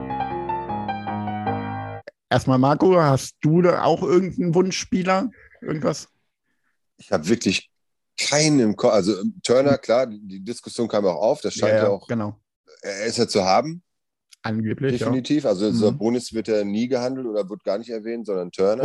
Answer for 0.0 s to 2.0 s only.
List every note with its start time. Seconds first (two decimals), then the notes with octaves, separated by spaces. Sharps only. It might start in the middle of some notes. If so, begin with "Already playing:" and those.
Already playing: C2
0.10 G#5
0.20 G5
0.30 F3 G#5
0.49 A5
0.68 G#2 G#5
0.88 G5
1.07 G#2 G5
1.27 F#5
1.46 G#1 G5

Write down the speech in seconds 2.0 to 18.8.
erstmal, Marco, hast du da auch irgendeinen Wunschspieler? Irgendwas? Ich habe wirklich keinen im Kopf. Also Turner, klar, die die Diskussion kam auch auf. Das scheint ja, auch, genau. er ist ja zu haben, Angeblich, ja. definitiv. Also Mhm. Sabonis wird ja nie gehandelt oder wird gar nicht erwähnt, sondern Turner.